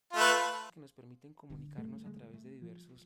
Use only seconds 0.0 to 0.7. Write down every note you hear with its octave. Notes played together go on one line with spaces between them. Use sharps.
A3 F4 B4